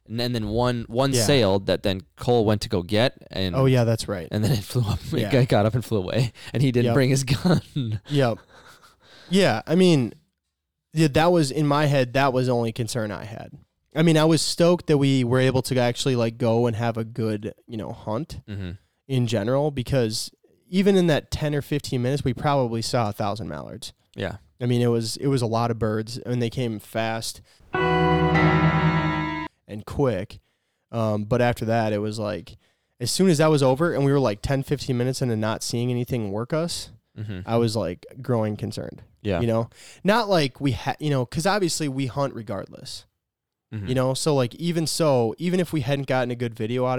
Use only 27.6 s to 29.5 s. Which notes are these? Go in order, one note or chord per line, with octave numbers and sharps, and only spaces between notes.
D#2 D#3 E3 F#4 B4 B5
G#1 D#4 E4 G5 B6